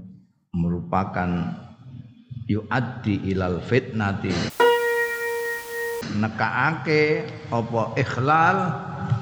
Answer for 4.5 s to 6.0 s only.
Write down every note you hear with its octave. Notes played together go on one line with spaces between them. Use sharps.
A#4